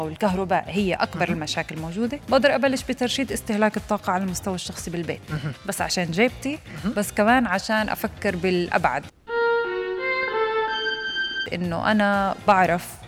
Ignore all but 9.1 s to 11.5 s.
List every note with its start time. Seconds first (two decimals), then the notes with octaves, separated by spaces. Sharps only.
9.29 A#4
9.67 F#4
10.01 C5
10.31 A4
10.70 G6
11.05 G6